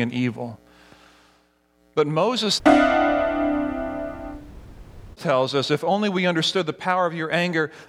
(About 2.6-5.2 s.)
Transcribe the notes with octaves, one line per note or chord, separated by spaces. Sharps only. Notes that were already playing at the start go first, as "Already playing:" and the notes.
C4 D4 E4 D#5 F5 F#5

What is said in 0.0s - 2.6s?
and evil. But Moses